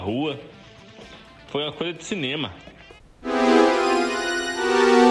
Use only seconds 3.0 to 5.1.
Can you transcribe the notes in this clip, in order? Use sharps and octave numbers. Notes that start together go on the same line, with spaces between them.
B3 C4 E4 G4 G#4
F4 D#7
F#6 A#6
B3 F#4 G4 A#4 A5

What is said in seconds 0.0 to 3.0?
rua. Foi uma coisa de cinema.